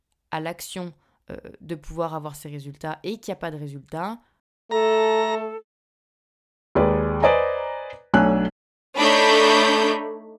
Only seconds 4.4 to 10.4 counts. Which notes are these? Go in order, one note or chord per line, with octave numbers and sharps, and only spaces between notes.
A3 A4 A#5
D#2 G#3 B4 D5
B4 C5 D5 D#5 G#5 A#5
B1 A3 D4 C#5 G#5 F#6
A3 D4 D#4 C#5 B5 G6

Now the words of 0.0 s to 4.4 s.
à l'action euh, de pouvoir avoir ces résultats et qu'il n'y a pas de résultats,